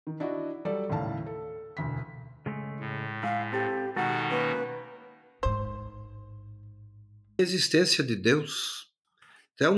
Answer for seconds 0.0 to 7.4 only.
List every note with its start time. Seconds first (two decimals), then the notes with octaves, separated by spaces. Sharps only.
0.07 D#3
0.20 D4 E4 F#4 D#5
0.65 F#3 G3 A4 D5
0.89 D#2 A2 C#3 F5 A5
1.26 A4
1.77 E1 D2 B6
2.46 C#3 G#3 A3
2.80 A2
3.23 G#3 E4 F5
3.52 C4 G4 A4
3.96 B2 D#3 G#3 D#4 F#4 A4 F#5
4.31 A#3 C#4 B4
5.43 A1 G#2 C5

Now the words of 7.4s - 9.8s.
a existência de Deus. Então, é